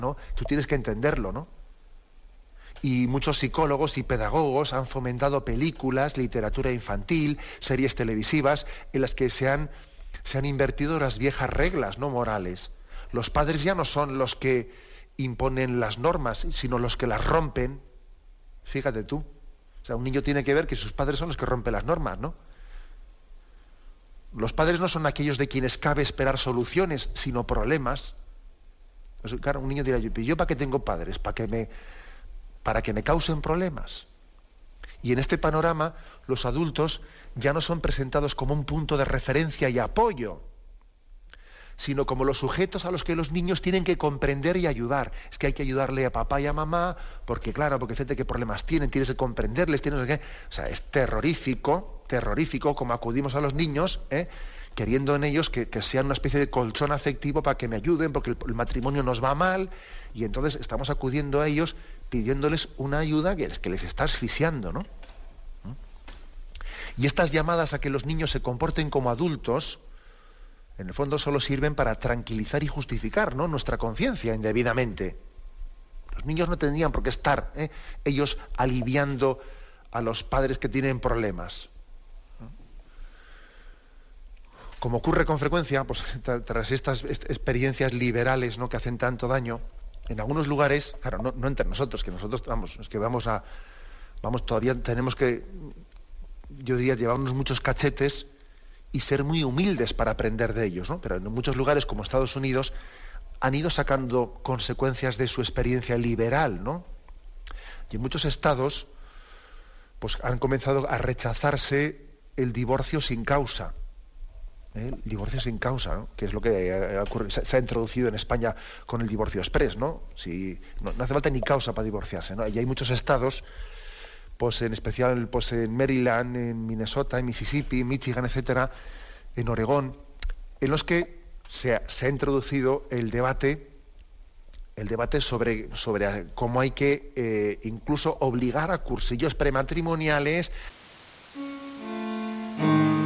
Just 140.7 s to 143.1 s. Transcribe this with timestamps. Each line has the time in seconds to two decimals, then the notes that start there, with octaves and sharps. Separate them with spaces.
141.35 C#4
141.78 A3 F4
142.56 A2 D#3 G#3